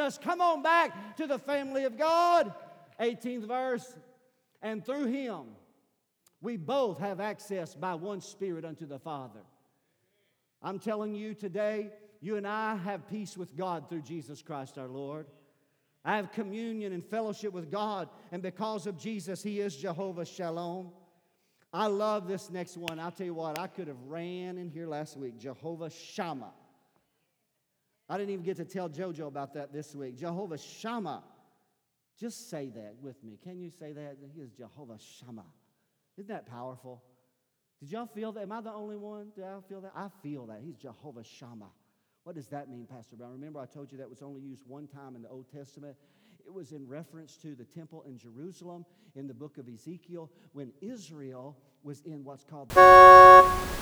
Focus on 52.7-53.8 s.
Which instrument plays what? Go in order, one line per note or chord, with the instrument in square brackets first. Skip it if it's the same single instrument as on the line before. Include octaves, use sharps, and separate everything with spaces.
[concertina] F#4 C#5